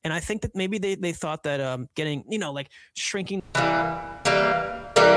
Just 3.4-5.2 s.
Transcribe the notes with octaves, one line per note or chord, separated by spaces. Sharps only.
E3 G3 A#3
E3 G3 A#3
E3 G3 A#3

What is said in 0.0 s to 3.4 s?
And I think that maybe they they thought that um getting you know like shrinking